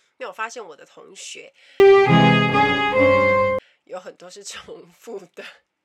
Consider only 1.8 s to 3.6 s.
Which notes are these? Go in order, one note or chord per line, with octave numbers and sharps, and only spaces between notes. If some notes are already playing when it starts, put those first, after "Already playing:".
Already playing: G4
C3 E3 G#3 G#4
G2 G3 C#4 G#4
G2 G3 C#4 C5